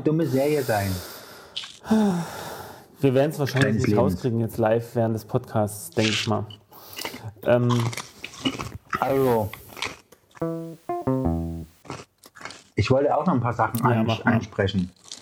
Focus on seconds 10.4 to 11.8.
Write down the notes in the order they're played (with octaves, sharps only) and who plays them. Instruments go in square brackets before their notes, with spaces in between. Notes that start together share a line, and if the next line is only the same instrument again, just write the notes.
[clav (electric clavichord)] E3
F4
C3
E2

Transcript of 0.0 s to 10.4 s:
dumme Serie sein. Wir werden es wahrscheinlich nicht Lebens. rauskriegen jetzt live während des Podcasts, denke ich mal. Ähm, Also,